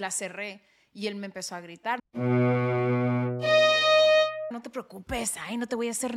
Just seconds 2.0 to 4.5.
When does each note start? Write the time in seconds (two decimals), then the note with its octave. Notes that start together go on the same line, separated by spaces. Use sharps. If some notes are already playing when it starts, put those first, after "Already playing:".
2.17 B2
3.44 D#5